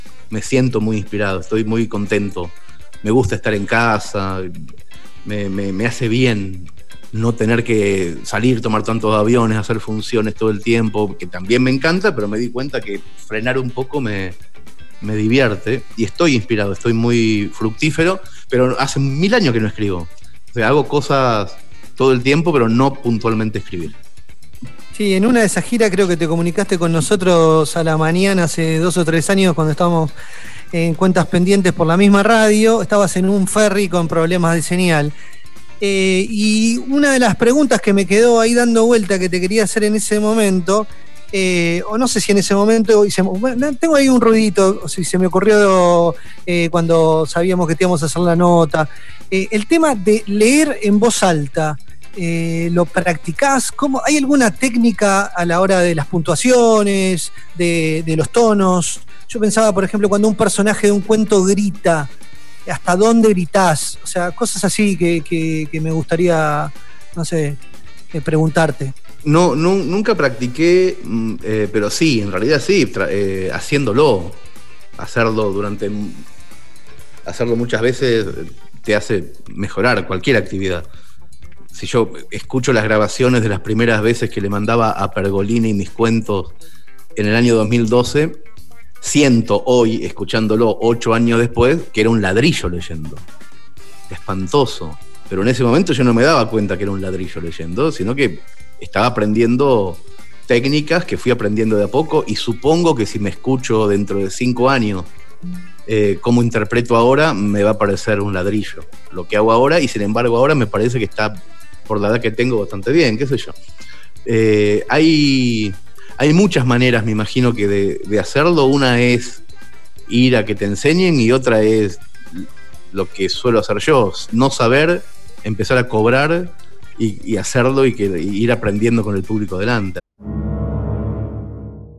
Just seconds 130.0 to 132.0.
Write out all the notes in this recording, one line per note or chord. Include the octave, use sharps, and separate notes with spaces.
G#1 C#2 A2 D3 D#3 G#3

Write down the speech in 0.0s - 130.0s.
me siento muy inspirado, estoy muy contento. Me gusta estar en casa, me, hace bien no tener que salir, tomar tantos aviones, hacer funciones todo el tiempo, que también me encanta, pero me di cuenta que frenar un poco me, me divierte y estoy inspirado, estoy muy fructífero, pero hace mil años que no escribo. O sea, hago cosas todo el tiempo, pero no puntualmente escribir. Sí, en una de esas giras creo que te comunicaste con nosotros a la mañana hace dos o tres años cuando estábamos en cuentas pendientes por la misma radio, estabas en un ferry con problemas de señal. Eh, y una de las preguntas que me quedó ahí dando vuelta que te quería hacer en ese momento, eh, o no sé si en ese momento, tengo ahí un ruidito, si se me ocurrió eh, cuando sabíamos que íbamos a hacer la nota, el tema de leer en voz alta. Eh, ¿Lo practicás? ¿Cómo, ¿Hay alguna técnica a la hora de las puntuaciones, de, los tonos? Yo pensaba, por ejemplo, cuando un personaje de un cuento grita, ¿hasta dónde gritás? O sea, cosas así que, me gustaría, no sé, eh, preguntarte. No, nunca practiqué, mm, eh, pero sí, en realidad sí, haciéndolo, hacerlo durante, hacerlo muchas veces te hace mejorar cualquier actividad si yo escucho las grabaciones de las primeras veces que le mandaba a Pergolini mis cuentos en el año 2012, siento hoy, escuchándolo ocho años después, que era un ladrillo leyendo. Espantoso. Pero en ese momento yo no me daba cuenta que era un ladrillo leyendo, sino que estaba aprendiendo técnicas que fui aprendiendo de a poco y supongo que si me escucho dentro de cinco años eh, como interpreto ahora, me va a parecer un ladrillo lo que hago ahora y sin embargo ahora me parece que está por la edad que tengo bastante bien, qué sé yo. Eh, hay, hay muchas maneras, me imagino, que de, hacerlo. Una es ir a que te enseñen y otra es lo que suelo hacer yo, no saber, empezar a cobrar y, hacerlo y, que, ir aprendiendo con el público delante.